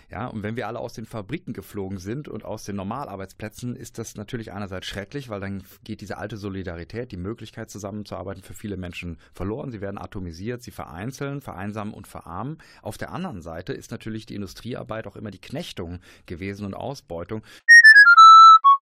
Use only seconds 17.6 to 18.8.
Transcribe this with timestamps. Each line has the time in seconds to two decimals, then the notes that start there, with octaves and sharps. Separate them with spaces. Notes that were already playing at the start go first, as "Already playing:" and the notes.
17.69 A#6
17.83 A6
17.94 G#6
18.05 F6
18.17 E6
18.64 C#6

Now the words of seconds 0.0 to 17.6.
Ja, und wenn wir alle aus den Fabriken geflogen sind und aus den Normalarbeitsplätzen, ist das natürlich einerseits schrecklich, weil dann geht diese alte Solidarität Solidarität, die Möglichkeit zusammenzuarbeiten für viele Menschen verloren. Sie werden atomisiert, sie vereinzeln, vereinsamen und verarmen. Auf der anderen Seite ist natürlich die Industriearbeit auch immer die Knechtung gewesen und Ausbeutung.